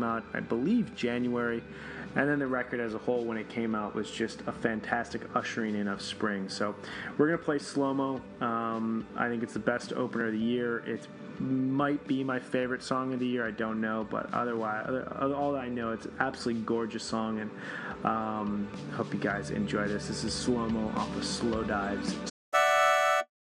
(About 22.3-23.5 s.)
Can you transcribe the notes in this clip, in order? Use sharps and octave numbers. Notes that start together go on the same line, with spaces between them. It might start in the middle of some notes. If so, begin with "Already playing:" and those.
D5 E5 F#5 E6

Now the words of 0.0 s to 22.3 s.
out, I believe, January. And then the record as a whole, when it came out, was just a fantastic ushering in of spring. So we're going to play Slow Mo. Um, I think it's the best opener of the year. It might be my favorite song of the year. I don't know, but otherwise, other, all I know, it's absolutely gorgeous song, and um, hope you guys enjoy this. This is Slomo off of Slowdive's,